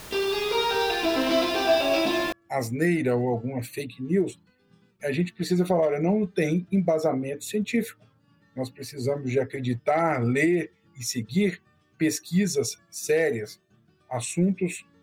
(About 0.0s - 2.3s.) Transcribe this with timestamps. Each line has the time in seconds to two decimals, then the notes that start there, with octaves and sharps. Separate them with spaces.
0.12 G4
0.32 G#4
0.51 A#4
0.71 G4
0.90 F4
1.03 E4
1.16 C4
1.29 E4
1.42 F4
1.55 G4
1.67 E4
1.80 C#4
1.94 E4
2.06 F4